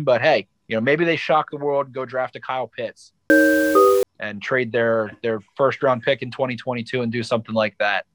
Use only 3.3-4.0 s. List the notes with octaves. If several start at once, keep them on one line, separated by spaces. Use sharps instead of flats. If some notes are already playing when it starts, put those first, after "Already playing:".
Already playing: D#4 A#4 C#5 G6
G4 B4 D#6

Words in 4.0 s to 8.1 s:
and trade their their first round pick in 2022 and do something like that.